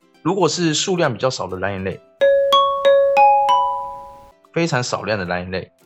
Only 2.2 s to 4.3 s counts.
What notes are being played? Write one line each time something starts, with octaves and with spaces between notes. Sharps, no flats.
C#5
C#6
C#5
G#5
B5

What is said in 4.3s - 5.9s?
非常少量的蓝眼泪，